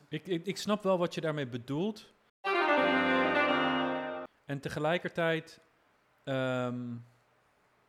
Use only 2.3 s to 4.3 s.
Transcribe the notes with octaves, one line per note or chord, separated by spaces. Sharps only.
G4
F4
D#4
D4
G2 F3 C4
F4
D#4
D4
F2 D#3 C4